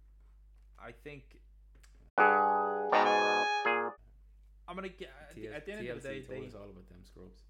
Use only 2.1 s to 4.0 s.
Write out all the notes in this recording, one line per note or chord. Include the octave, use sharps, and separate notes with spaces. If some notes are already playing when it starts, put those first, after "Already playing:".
G2 G#4 F#5
G#2 B2 B3 D5 G5 A#5
G#5
A#2 G#4